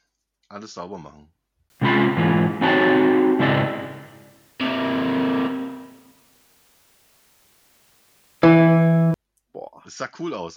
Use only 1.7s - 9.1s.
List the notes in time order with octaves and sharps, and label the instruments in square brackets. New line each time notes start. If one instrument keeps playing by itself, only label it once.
[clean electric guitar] C3 G#3 C#4 F4 B5
G#2 E3 F4
C4 D#4 F#4 G4 C#5 A5
G#2 C#3 E4 D5 D#5
[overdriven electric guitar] C3 A#3
[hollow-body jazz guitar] E3